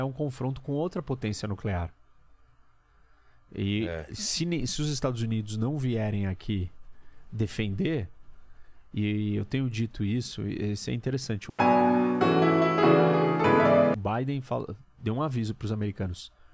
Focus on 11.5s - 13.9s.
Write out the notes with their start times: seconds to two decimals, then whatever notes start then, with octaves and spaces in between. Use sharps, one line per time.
11.59 B2 F#3 B3 D4 G#5
12.21 E3 A3 C#4 F#4
12.42 E4
12.62 E4
12.78 G#4
12.83 C#3 E3 A3 D4 F#4
13.13 G#4
13.39 A4
13.44 C#3 E3 G#3 B3 B4
13.60 E5
13.65 D5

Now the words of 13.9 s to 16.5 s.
O Biden fala- deu um aviso para os americanos: